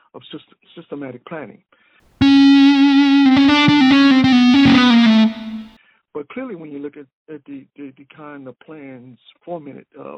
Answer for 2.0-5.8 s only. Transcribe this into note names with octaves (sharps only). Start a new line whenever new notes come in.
C#4
C4
C#4
D4
D4
C4
C#4
C4
C4
B3
C#4
A#3
B3
A#3
A3